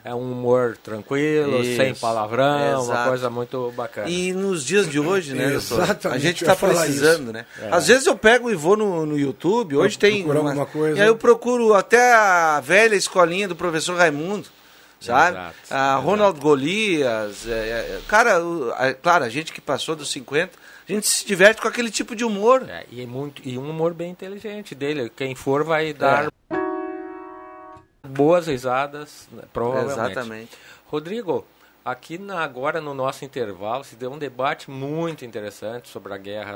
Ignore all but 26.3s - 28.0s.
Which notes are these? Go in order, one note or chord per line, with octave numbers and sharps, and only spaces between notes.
D#4 E4 F#4 G#6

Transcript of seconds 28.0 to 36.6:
boas risadas, né, provavelmente. Exatamente. Rodrigo, aqui na, agora no nosso intervalo se deu um debate muito interessante sobre a guerra